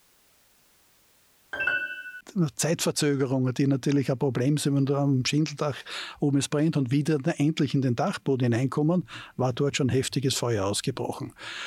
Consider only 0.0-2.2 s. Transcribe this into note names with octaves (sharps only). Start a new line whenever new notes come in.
G6
E7
F#6